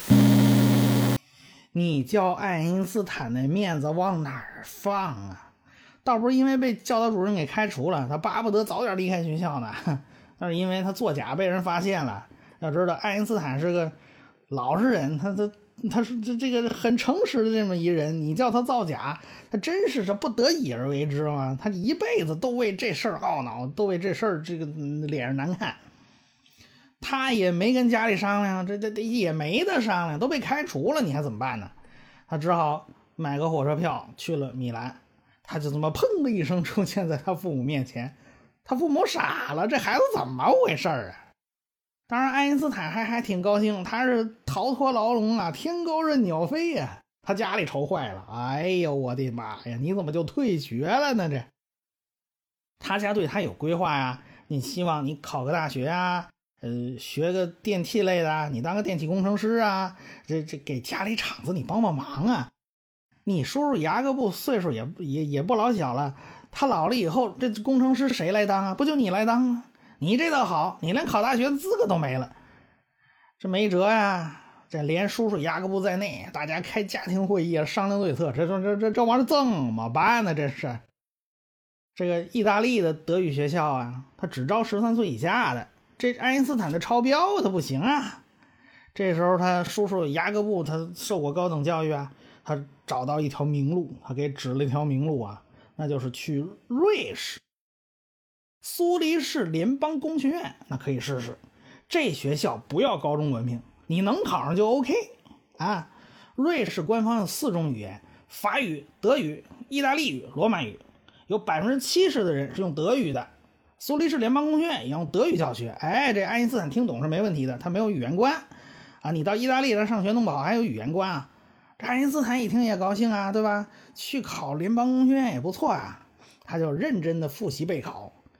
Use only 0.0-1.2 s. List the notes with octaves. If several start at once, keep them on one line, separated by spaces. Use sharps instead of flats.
B2 G#3 C#4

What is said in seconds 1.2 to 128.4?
你叫爱因斯坦的面子往哪儿放啊？倒不是因为被教导主任给开除了，他巴不得早点离开学校呢。那是因为他作假被人发现了。要知道，爱因斯坦是个老实人，他他他是这这个很诚实的这么一人。你叫他造假，他真是这不得已而为之吗？他一辈子都为这事儿懊恼，都为这事儿这个脸上难看。他也没跟家里商量，这这这也没得商量，都被开除了，你还怎么办呢？他只好买个火车票去了米兰。他就这么砰的一声出现在他父母面前，他父母傻了，这孩子怎么回事啊？当然，爱因斯坦还还挺高兴，他是逃脱牢笼啊，天高任鸟飞呀。他家里愁坏了，哎呦我的妈呀，你怎么就退学了呢？这他家对他有规划呀，你希望你考个大学啊。呃，学个电器类的，你当个电气工程师啊，这这给家里厂子你帮帮忙啊。你叔叔牙各布岁数也也也不老小了，他老了以后，这工程师谁来当啊？不就你来当吗？你这倒好，你连考大学的资格都没了，这没辙呀。这连叔叔牙各布在内，大家开家庭会议商量对策，这这这这这玩意儿怎么办呢？这是这个意大利的德语学校啊，他只招十三岁以下的。这爱因斯坦的超标他不行啊！这时候他叔叔雅各布他受过高等教育啊，他找到一条明路，他给指了一条明路啊，那就是去瑞士苏黎世联邦工学院，那可以试试。这学校不要高中文凭，你能考上就 OK 啊。瑞士官方有四种语言：法语、德语、意大利语、罗马语，有百分之七十的人是用德语的。苏黎世联邦工学院也用德语教学，哎，这爱因斯坦听懂是没问题的，他没有语言关啊。你到意大利来上学弄不好还有语言关啊。这爱因斯坦一听也高兴啊，对吧？去考联邦工学院也不错啊。他就认真的复习备考。